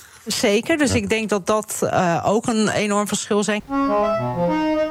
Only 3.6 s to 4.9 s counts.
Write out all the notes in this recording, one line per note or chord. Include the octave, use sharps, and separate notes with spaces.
C#4
G#3
E5
B2
F3
D#4
D#4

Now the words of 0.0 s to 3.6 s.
Zeker, dus ja. ik denk dat dat uh, ook een enorm verschil zijn.